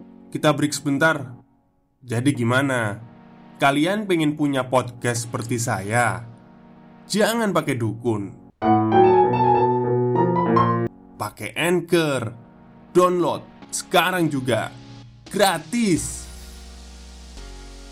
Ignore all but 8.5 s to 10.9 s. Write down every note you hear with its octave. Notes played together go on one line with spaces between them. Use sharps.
A2 F#5
F#3 G5
A5
G#5
B2
A5
G#5
B2 A5
B2
F3 A#5
B5
A#2
C6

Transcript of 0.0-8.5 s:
Kita break sebentar. Jadi gimana? Kalian pengen punya podcast seperti saya? Jangan pakai dukun,